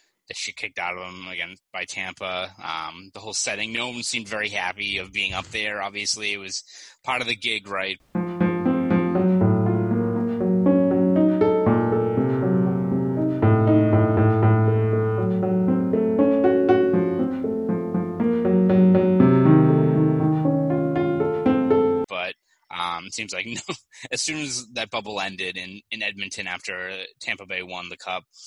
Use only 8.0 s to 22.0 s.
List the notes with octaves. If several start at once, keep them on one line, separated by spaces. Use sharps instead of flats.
F3
F3
C4
F3
F#3
A2
F4
A#3
A#3
F#3
C#4
F#3
D#4
A4
A#2
A4
C3
F#3
F#3
C3
D#4
A2
D#4
A2
A2
A2
A3
A3
F#3
F#3
C4
A3
C#4
F#4
F#4
F3
C4
A3
F3
F3
A#3
F#3
F#3
F#3
C3
D#3
A3
D#3
D#3
C#4
F4
F4
A4
C4
A4